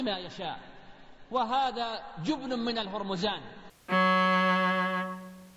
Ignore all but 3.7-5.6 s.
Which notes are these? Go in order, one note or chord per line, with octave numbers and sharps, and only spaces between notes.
F#3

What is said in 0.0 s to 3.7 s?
ما يشاء. وهذا جبن من الهرمزان.